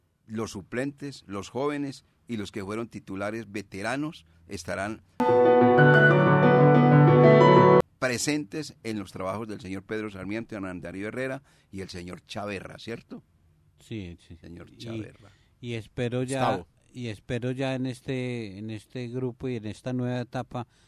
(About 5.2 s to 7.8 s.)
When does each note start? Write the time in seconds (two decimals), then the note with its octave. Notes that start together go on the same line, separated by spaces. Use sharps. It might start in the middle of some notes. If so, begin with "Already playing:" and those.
Already playing: B3 A5
5.28 B2
5.45 B3
5.61 B2
5.77 D3 F#6
5.94 A3 F#6
6.09 F#3 D6
6.27 D3
6.43 B3
6.58 D3
6.74 B3
6.92 D3
7.07 B2
7.23 A3
7.40 F#3 B5
7.56 B2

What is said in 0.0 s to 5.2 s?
los suplentes, los jóvenes y los que fueron titulares veteranos estarán